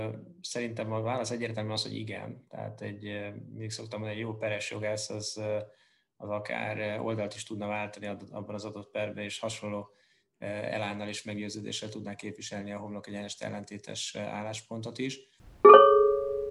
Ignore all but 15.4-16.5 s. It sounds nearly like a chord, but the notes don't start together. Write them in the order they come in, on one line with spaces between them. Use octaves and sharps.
G#4 A4 C#5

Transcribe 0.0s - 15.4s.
Szerintem a válasz egyértelmű az, hogy igen. Tehát egy, még szoktam mondani, egy jó peres jogász az az akár oldalt is tudna váltani abban az adott perben, és hasonló elánnal és meggyőződéssel tudná képviselni a homlok egyenest ellentétes álláspontot is.